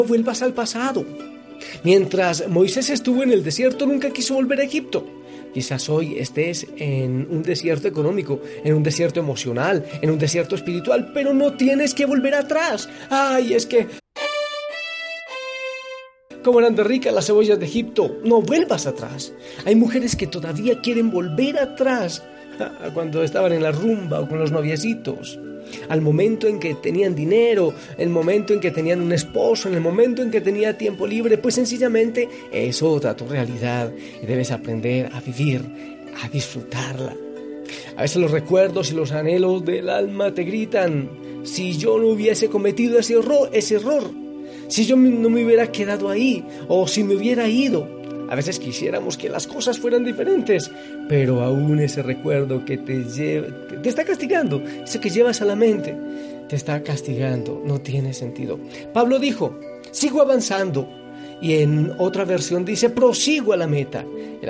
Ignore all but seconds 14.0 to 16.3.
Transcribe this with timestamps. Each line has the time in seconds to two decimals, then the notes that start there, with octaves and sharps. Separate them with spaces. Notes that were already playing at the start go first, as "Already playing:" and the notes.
14.17 D5
14.71 E5
15.29 C5